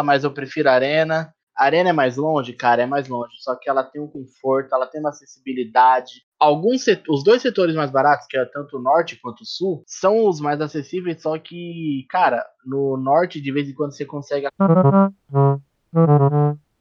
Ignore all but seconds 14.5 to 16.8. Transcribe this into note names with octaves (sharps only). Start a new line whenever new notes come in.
G3
E3
F#3
C#3
G3
C#3
E3
D3
C#3
D3